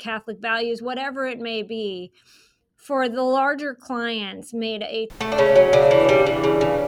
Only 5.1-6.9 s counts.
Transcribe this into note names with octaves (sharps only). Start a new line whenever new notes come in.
A3
D4
C#3 C#4
F#3
C#3 D4
E3
G3
E3
C#3
C#3